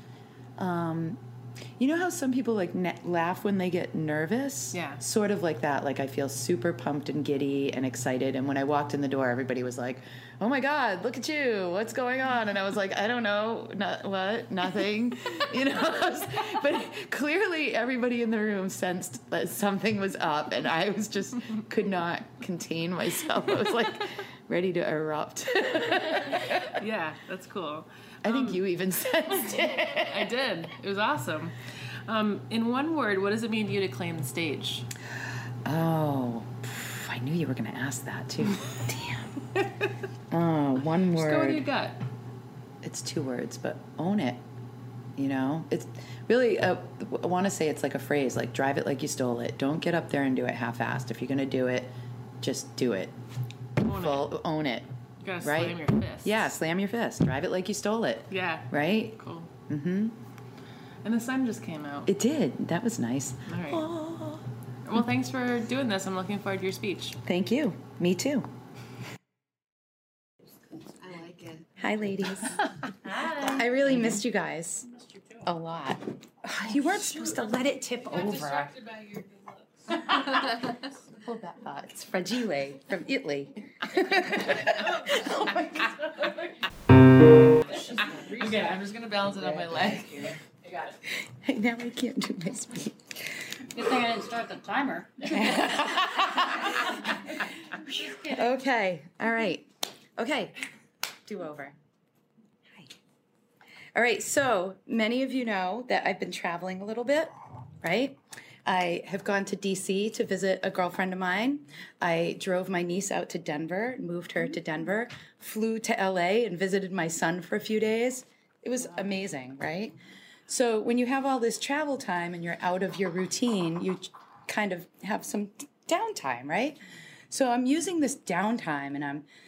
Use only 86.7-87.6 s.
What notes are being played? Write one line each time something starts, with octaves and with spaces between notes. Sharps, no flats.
C3
D#3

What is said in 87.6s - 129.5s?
Okay, I'm just gonna balance it on my leg. You got it. now I can't do my speech. Good thing I didn't start the timer. Okay. All right. Okay. Do over. Hi. All right. So many of you know that I've been traveling a little bit, right? I have gone to DC to visit a girlfriend of mine. I drove my niece out to Denver, moved her to Denver, flew to LA and visited my son for a few days. It was amazing, right? So when you have all this travel time and you're out of your routine, you kind of have some downtime, right? So I'm using this downtime and I'm